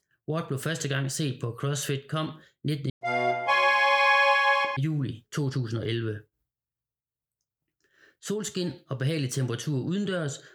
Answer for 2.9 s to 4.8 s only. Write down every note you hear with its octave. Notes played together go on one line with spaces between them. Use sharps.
B2 F5
C#5 G#5 C6 C#6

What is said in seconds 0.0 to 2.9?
Ward blev første gang set på CrossFit.com 19.